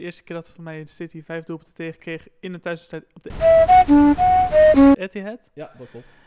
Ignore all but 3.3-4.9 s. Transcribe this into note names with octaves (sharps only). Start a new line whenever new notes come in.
E5
F#5
D4
F#5
D#5
C#4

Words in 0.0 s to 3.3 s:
De eerste keer dat van mij City vijf doelpunten tegenkreeg in een thuiswedstrijd op de